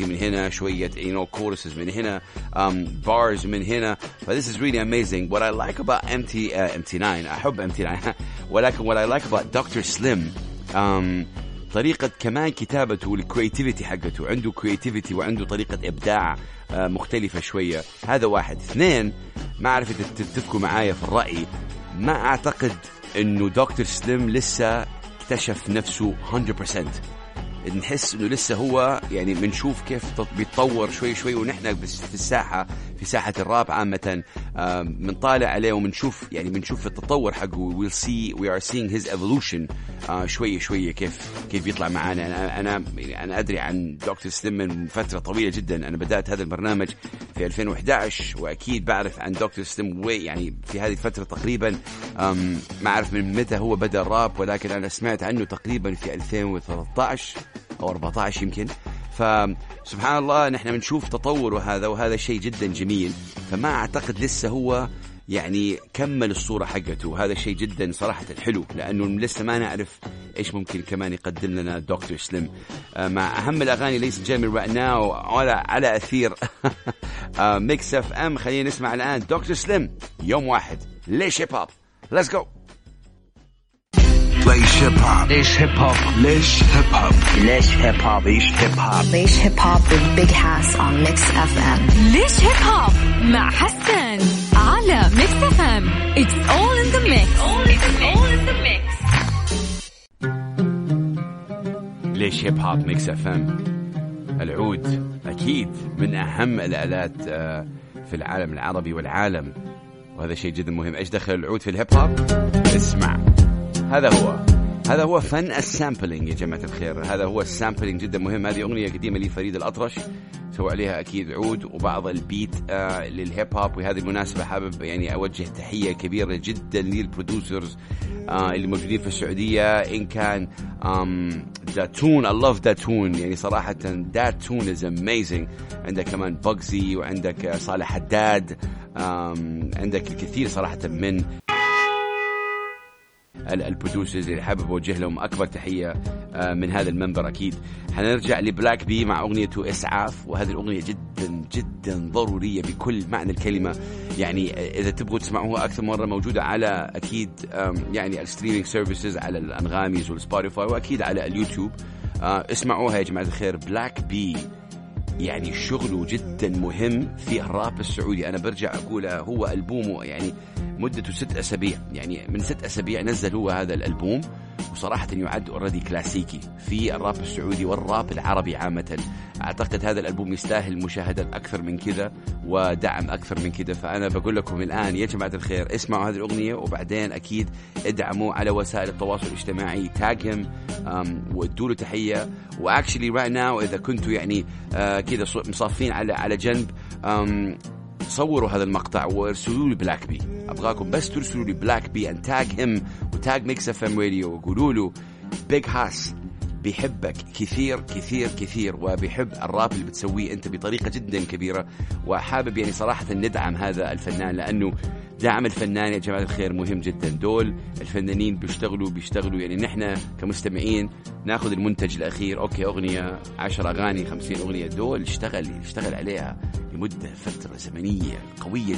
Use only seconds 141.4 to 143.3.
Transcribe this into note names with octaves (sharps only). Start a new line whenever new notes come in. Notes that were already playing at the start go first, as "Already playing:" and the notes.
G#4 B4